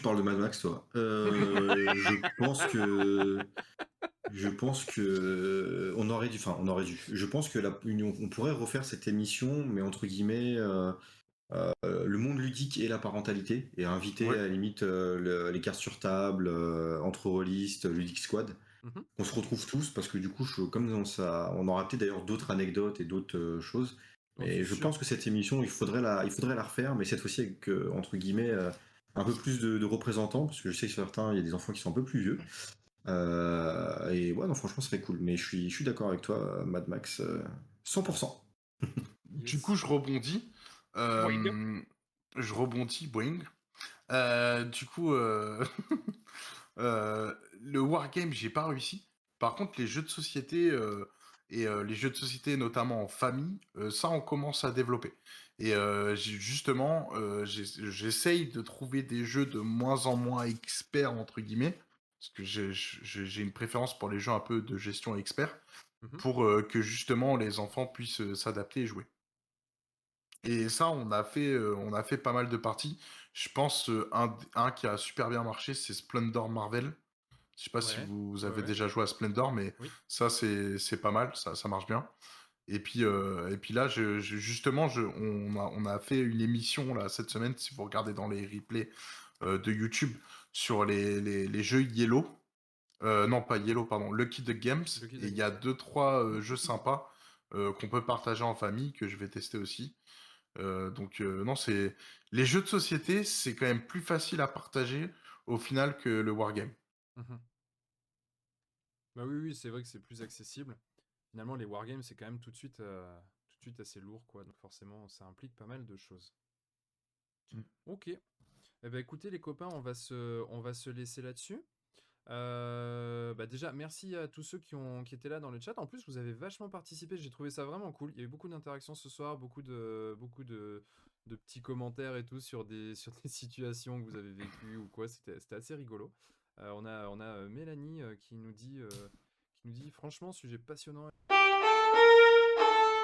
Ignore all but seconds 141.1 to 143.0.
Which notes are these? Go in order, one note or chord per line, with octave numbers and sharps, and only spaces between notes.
G4
A4
A#4
A4